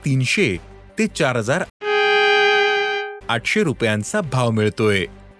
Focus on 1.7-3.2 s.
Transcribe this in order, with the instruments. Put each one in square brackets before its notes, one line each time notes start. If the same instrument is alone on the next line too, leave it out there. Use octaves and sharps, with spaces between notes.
[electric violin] G#4 G5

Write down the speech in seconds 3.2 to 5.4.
आठशे रुपयांचा भाव मिळतोय.